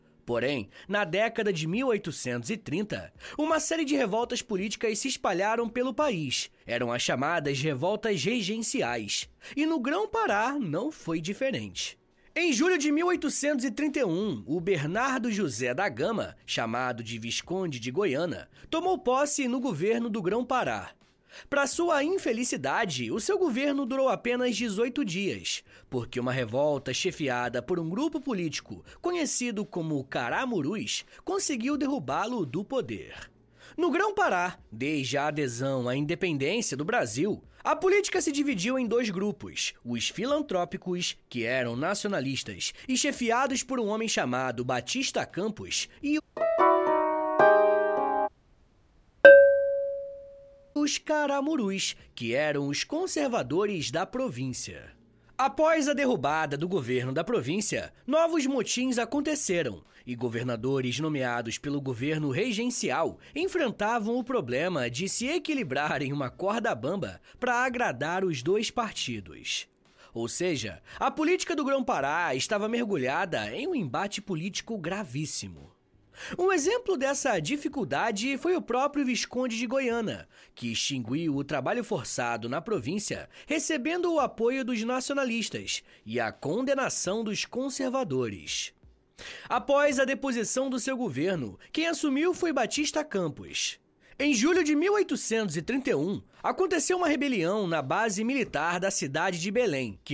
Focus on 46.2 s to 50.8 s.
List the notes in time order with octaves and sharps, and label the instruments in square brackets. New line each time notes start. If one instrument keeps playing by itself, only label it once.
[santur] D#5 E5
E4 F#4 D5
D#4
G#3 G4 G5 D#6
C#4
[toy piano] C#5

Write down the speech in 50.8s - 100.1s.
os caramurus, que eram os conservadores da província. Após a derrubada do governo da província, novos motins aconteceram e governadores nomeados pelo governo regencial enfrentavam o problema de se equilibrar em uma corda bamba para agradar os dois partidos. Ou seja, a política do Grão-Pará estava mergulhada em um embate político gravíssimo. Um exemplo dessa dificuldade foi o próprio Visconde de Goiânia, que extinguiu o trabalho forçado na província, recebendo o apoio dos nacionalistas e a condenação dos conservadores. Após a deposição do seu governo, quem assumiu foi Batista Campos. Em julho de 1831, aconteceu uma rebelião na base militar da cidade de Belém, que